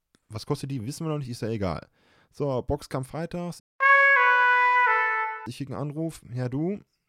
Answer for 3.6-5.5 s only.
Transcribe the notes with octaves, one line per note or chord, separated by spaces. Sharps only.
C#5
B4
A4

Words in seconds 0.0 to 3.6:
Was kostet die? Wissen wir noch nicht, ist ja egal. So, Box kam freitags.